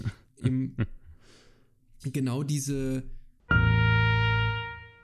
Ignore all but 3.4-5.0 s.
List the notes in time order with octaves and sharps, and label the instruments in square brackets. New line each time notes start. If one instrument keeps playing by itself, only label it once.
[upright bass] A1 [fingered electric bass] E2 [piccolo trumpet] A#4 [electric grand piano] F6